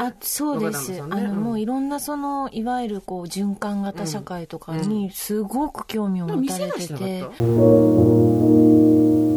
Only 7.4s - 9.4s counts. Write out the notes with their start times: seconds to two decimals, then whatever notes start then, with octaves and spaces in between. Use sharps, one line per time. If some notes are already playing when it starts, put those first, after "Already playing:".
Already playing: A#2
7.56 A#3 D#4 A#4 C#5
7.97 A#2
8.40 A#3 D#4